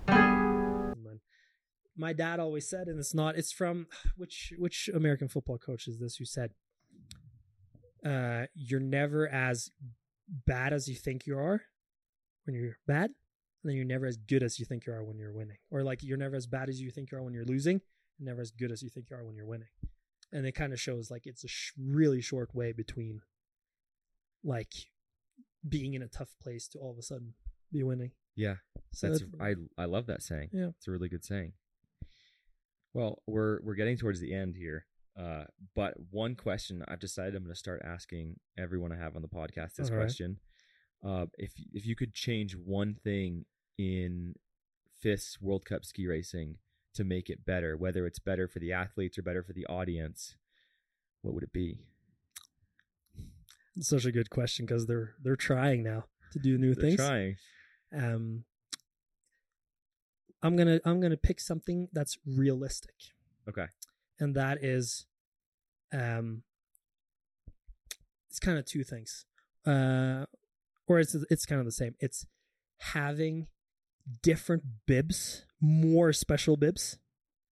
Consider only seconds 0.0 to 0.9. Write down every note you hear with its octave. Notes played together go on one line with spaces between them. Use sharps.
G3 B3 G#4